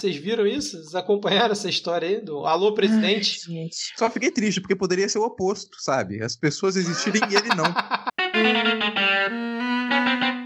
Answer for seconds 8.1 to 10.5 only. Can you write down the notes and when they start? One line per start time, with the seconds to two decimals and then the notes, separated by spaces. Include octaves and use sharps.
8.19 F#4
8.34 A3 F4
8.45 B3
8.55 A#3
8.66 A#3
8.81 G#3
8.97 G3
9.28 A#3
9.60 B3
9.91 B3 C#4
10.07 C4
10.23 C4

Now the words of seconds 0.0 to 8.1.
Vocês viram isso? Vocês acompanharam essa história aí do Alô Presidente? Ai, Só fiquei triste, porque poderia ser o oposto, sabe? As pessoas existirem e ele não.